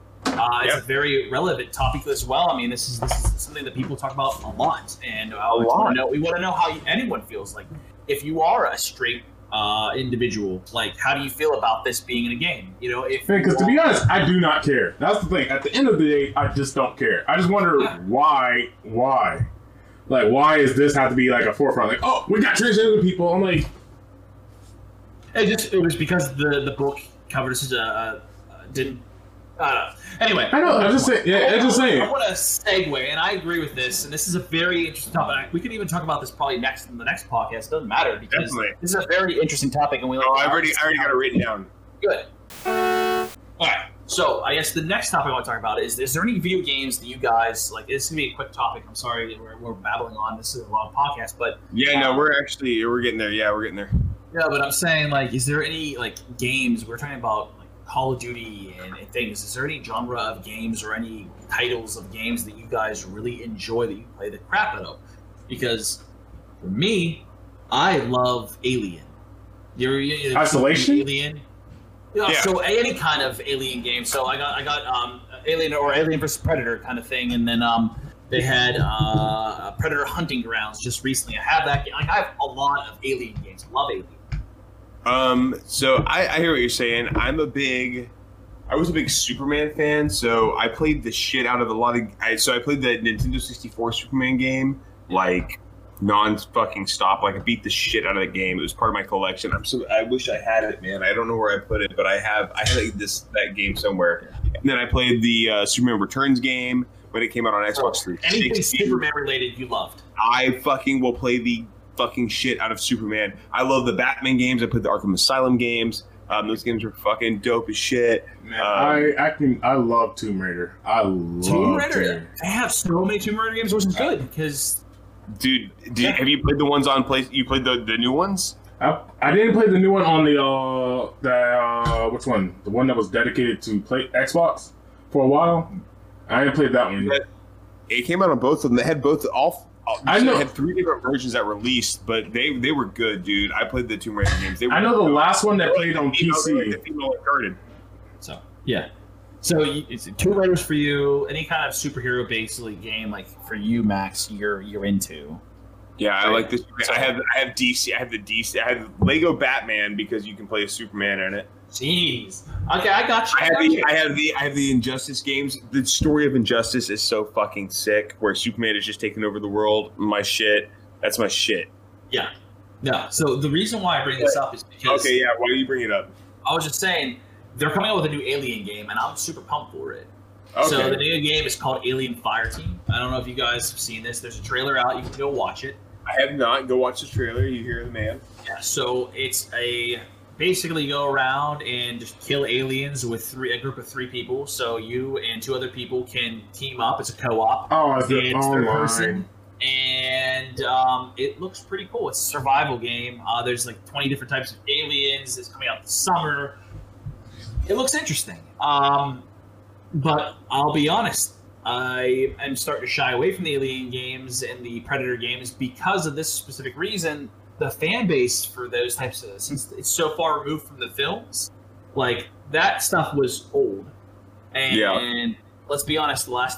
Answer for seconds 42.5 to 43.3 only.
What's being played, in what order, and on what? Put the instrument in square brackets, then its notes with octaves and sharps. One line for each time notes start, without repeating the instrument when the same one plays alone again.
[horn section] A3 F#4